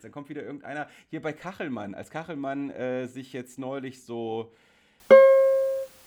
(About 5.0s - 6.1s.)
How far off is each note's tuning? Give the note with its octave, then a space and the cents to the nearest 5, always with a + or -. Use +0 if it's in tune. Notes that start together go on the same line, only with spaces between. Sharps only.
C5 +45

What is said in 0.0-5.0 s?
Dann kommt wieder irgendeiner, hier bei Kachelmann, als Kachelmann äh, sich jetzt neulich so